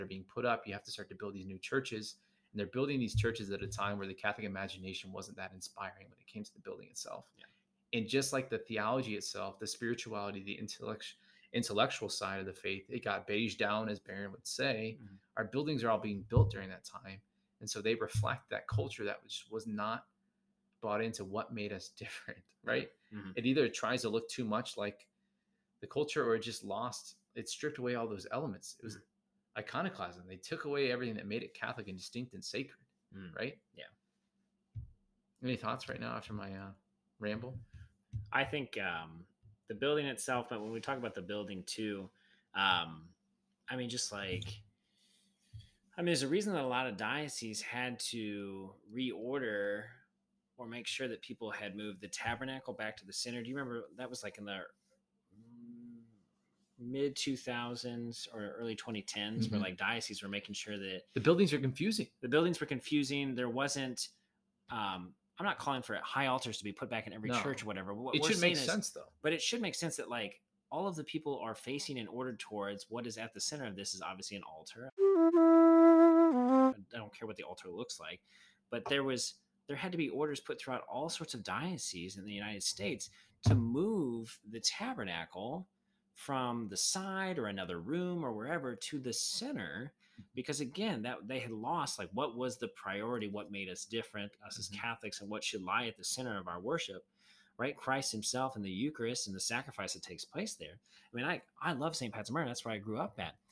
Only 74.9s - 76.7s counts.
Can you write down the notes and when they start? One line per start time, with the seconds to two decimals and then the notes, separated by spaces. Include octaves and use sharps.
74.99 G4
75.16 E4
75.32 F4
75.37 E4
76.32 B3
76.49 C4